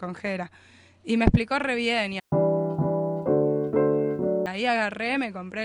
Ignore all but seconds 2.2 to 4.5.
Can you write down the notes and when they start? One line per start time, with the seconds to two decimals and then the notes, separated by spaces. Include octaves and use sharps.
2.32 E3 G3 D4
2.78 E3 G3 D4
3.26 D3 A3 D4 F#4 C5
3.73 D3 A3 D4 F#4 C5
4.19 F#3 A3 D4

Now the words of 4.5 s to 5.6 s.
ahí agarré, me compré